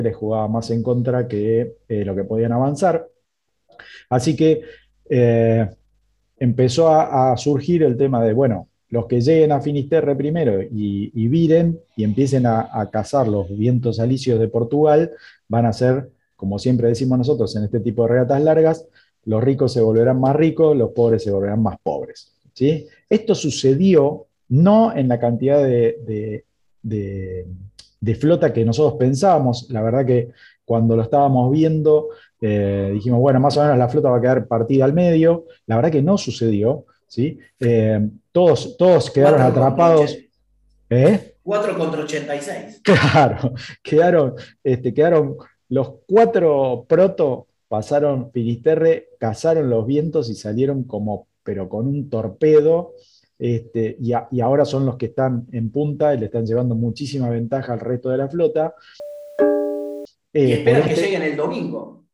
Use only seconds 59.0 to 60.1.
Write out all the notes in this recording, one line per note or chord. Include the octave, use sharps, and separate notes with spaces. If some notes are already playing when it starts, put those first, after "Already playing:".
Already playing: D5
D4 G#4 D5